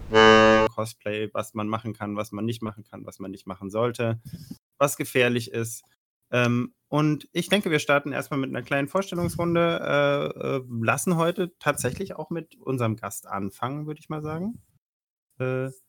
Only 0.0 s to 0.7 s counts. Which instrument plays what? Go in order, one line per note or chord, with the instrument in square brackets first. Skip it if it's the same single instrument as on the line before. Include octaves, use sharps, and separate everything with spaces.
[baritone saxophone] A2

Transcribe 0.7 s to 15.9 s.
Cosplay, was man machen kann, was man nicht machen kann, was man nicht machen sollte, was gefährlich ist. Ähm, und ich denke, wir starten erstmal mit einer kleinen Vorstellungsrunde, äh, äh, lassen heute tatsächlich auch mit unserem Gast anfangen, würde ich mal sagen. Äh,